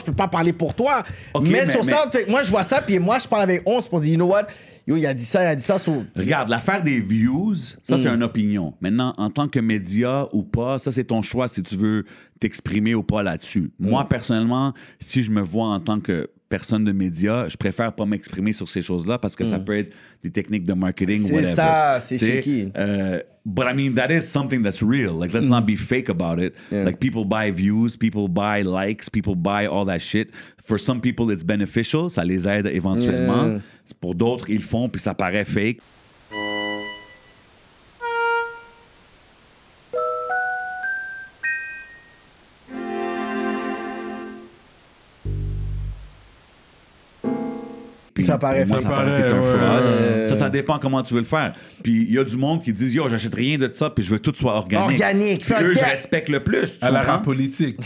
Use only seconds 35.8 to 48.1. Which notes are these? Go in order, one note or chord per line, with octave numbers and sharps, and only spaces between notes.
G#2 B5
A#4
B4 D#5 E6
F#5 F#6
G6
G6 A#6 D#7
A3 C4 F4 G4
G1
C3 E3 A3 A#3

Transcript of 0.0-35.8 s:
Je peux pas parler pour toi. Mais, mais- sur mais- ça, fait moi, je vois ça puis moi, je parle avec 11 pour dire, you know what? Yo, il a dit ça, il a dit ça. so- Regarde, l'affaire des views, ça, Mm. c'est une opinion. Maintenant, en tant que média ou pas, ça, c'est ton choix si tu veux t'exprimer ou pas là-dessus. Mm. Moi, personnellement, si je me vois en tant que personne de média, je préfère pas m'exprimer sur ces choses-là parce que ça peut être des techniques de marketing, Mm. C'est whatever. ça, c'est shaky. euh, but I mean, that is something that's real. Like, let's not be fake about it. Mm. Yeah. Like, people buy views, people buy likes, people buy all that shit. For some people, it's beneficial. Ça les aide éventuellement. Yeah. Pour d'autres, ils le font, puis ça paraît fake.